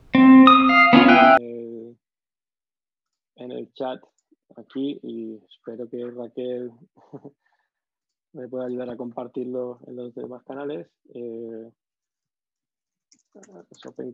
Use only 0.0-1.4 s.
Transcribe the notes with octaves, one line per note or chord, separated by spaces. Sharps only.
C4
D#6
F5
B3 C#4 D4 F4
E5 G5 G#5 F#6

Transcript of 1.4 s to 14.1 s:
el, en el chat aquí y espero que Raquel me pueda ayudar a compartirlo en los demás canales. Eh, Open